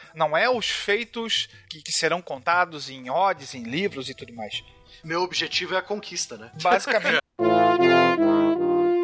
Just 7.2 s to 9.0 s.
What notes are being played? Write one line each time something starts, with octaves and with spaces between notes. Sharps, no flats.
A2 E3 F4
F2 C3 E3 F4
G#2 D#3 E4
G2 D#3 F4